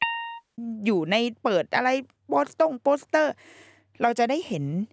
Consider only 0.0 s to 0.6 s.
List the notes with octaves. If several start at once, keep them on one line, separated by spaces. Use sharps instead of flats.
A#5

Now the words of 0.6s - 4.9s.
อยู่ในเปิดอะไรโปสตงโปสเตอร์เราจะได้เห็น